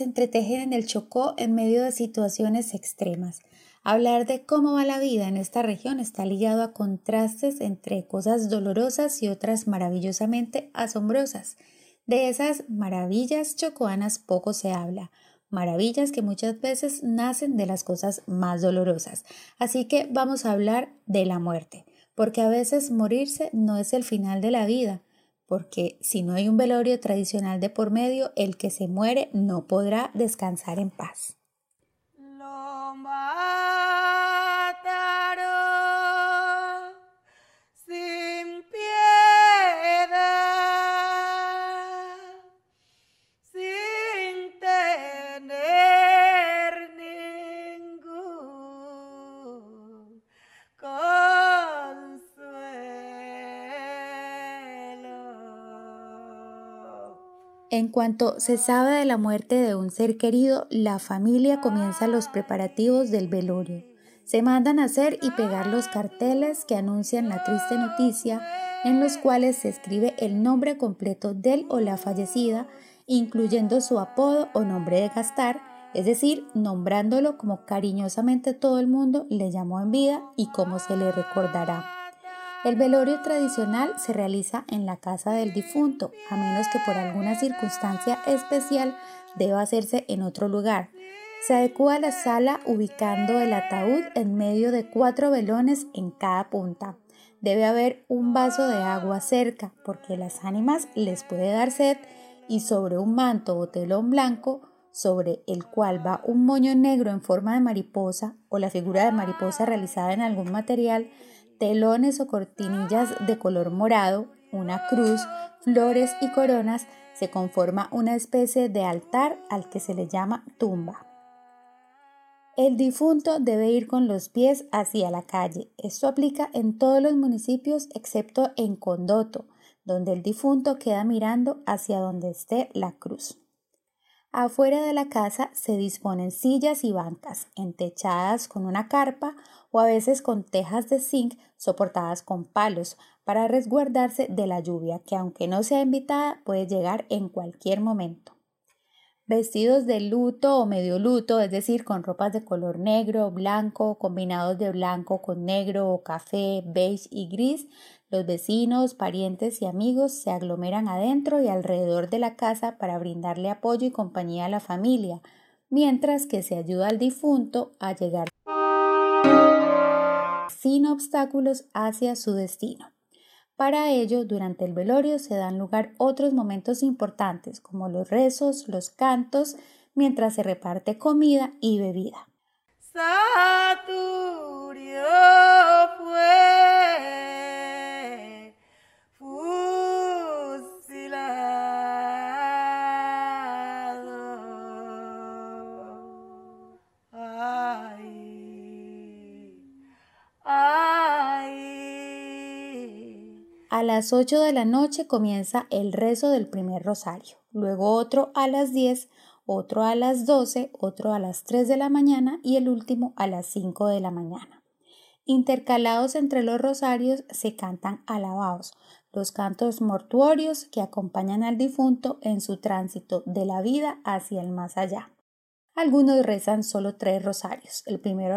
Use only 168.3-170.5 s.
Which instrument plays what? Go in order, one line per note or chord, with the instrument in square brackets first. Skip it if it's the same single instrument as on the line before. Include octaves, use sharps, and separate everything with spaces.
[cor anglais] D#4 [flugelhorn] G4
[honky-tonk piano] C#4 [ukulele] D#4 [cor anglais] D#5
[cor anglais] F3 [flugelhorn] D5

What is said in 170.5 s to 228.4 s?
sin obstáculos hacia su destino. Para ello, durante el velorio se dan lugar otros momentos importantes como los rezos, los cantos, mientras se reparte comida y bebida. A las 8 de la noche comienza el rezo del primer rosario, luego otro a las 10, otro a las 12, otro a las 3 de la mañana y el último a las 5 de la mañana. Intercalados entre los rosarios se cantan alabados, los cantos mortuorios que acompañan al difunto en su tránsito de la vida hacia el más allá. Algunos rezan solo tres rosarios, el primero